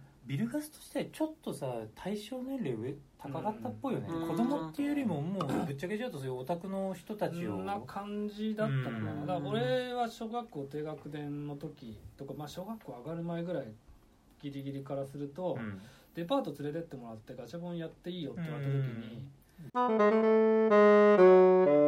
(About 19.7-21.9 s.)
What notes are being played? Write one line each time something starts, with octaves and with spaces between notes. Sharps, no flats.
B3
A3
G#3
A3
A3
G#3
F#3
D3